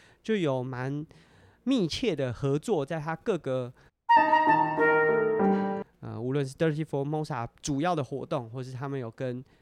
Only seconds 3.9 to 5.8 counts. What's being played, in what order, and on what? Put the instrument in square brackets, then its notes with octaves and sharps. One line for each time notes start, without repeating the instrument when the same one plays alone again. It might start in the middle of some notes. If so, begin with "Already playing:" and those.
[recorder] A#5
[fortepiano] D#4 [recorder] A5
[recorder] A#5
[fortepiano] D#3 [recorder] A5
[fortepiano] D#3 [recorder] A#4
[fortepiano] A3
G3